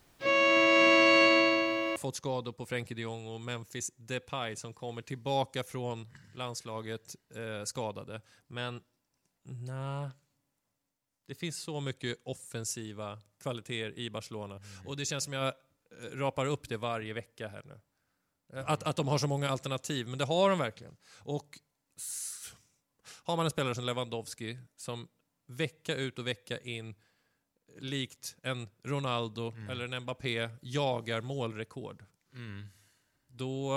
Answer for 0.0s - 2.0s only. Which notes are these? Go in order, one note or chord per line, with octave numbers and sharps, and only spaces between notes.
E4 C#5